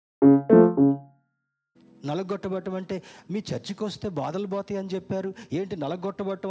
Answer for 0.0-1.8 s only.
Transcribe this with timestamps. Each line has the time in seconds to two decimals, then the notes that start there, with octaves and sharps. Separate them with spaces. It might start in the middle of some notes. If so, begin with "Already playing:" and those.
0.22 C#3
0.49 F3 A3
0.77 C#3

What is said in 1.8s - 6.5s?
నలగొట్టబడటం అంటే మీ చర్చికి వస్తే బాధలు పోతాయి అని చెప్పారు. ఏంటి నలగొట్టబడటం